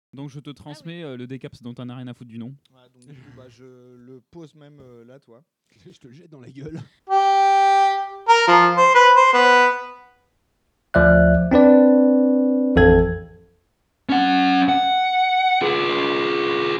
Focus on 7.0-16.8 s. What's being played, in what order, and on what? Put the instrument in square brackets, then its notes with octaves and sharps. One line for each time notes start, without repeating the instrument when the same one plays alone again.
[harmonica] G4
A#4
F3
C5
B4
C5
B3
[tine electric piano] D2 F3 D5 E5 F#6
C4 D4 B4 D5
A1 F2 A4 G#6
[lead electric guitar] C#4 F#5
F#5
F4 G#4